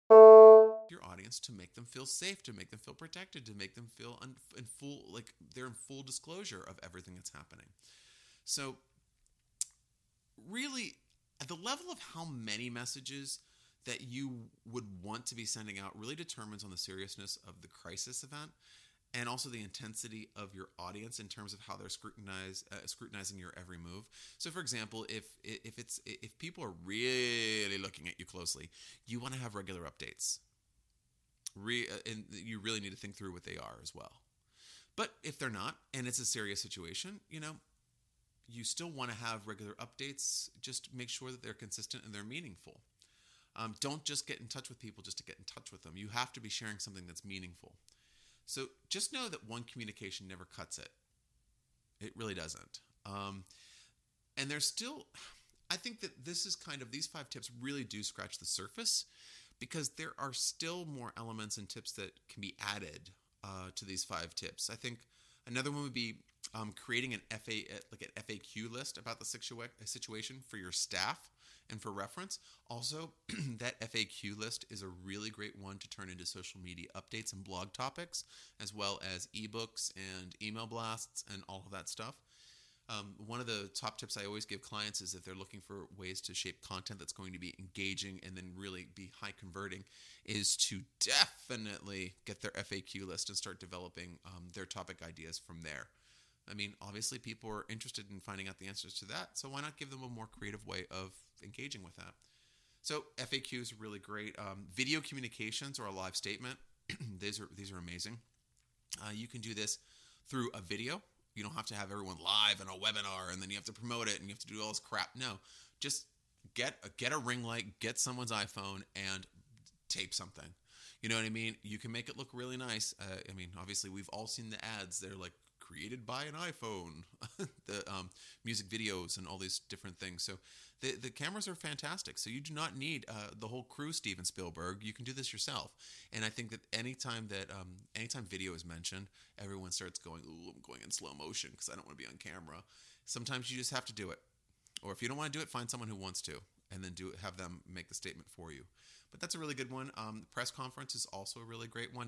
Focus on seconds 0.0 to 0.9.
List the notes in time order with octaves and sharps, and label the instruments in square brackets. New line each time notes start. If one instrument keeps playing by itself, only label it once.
[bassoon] A3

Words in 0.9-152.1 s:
your audience to make them feel safe, to make them feel protected, to make them feel un- in full like they're in full disclosure of everything that's happening. So really at the level of how many messages that you would want to be sending out really determines on the seriousness of the crisis event and also the intensity of your audience in terms of how they're uh, scrutinizing your every move. So, for example, if if it's if people are really looking at you closely, you want to have regular updates. Re, uh, and you really need to think through what they are as well. But if they're not, and it's a serious situation, you know, you still want to have regular updates. Just make sure that they're consistent and they're meaningful. Um, don't just get in touch with people just to get in touch with them. You have to be sharing something that's meaningful. So just know that one communication never cuts it. It really doesn't. Um, and there's still, I think that this is kind of, these five tips really do scratch the surface because there are still more elements and tips that can be added uh, to these five tips. I think another one would be um, creating an FA like an FAQ list about the situa- situation for your staff and for reference. Also, that FAQ list is a really great one to turn into social media updates and blog topics, as well as ebooks and email blasts and all of that stuff. Um, one of the top tips I always give clients is if they're looking for ways to shape content that's going to be engaging and then really be high converting, is to definitely get their FAQ list and start developing um, their topic ideas from there. I mean, obviously, people are interested in finding out the answers to that, so why not give them a more creative way of engaging with that? So FAQ is really great. Um, video communications or a live statement; these are these are amazing. Uh, you can do this through a video you don't have to have everyone live in a webinar and then you have to promote it and you have to do all this crap. No, just get a, get a ring light, get someone's iPhone, and tape something. You know what I mean? You can make it look really nice. Uh, I mean, obviously, we've all seen the ads. They're like created by an iPhone, the um, music videos and all these different things. So the the cameras are fantastic. So you do not need uh, the whole crew, Steven Spielberg. You can do this yourself. And I think that anytime that um, anytime video is mentioned, everyone starts going, "Ooh, I'm going in slow motion because I don't want to be on camera." Sometimes you just have to do it, or if you don't want to do it, find someone who wants to and then do have them make the statement for you. But that's a really good one. Um, the press conference is also a really great one,